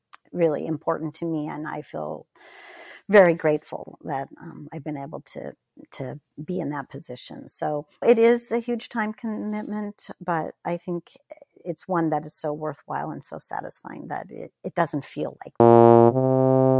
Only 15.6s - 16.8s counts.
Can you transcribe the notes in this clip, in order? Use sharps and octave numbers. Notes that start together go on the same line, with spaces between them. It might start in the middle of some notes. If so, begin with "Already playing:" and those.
Already playing: A#2
C3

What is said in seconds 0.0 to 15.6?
really important to me. And I feel very grateful that um, I've been able to to be in that position. So it is a huge time commitment, but I think it's one that is so worthwhile and so satisfying that it, it doesn't feel like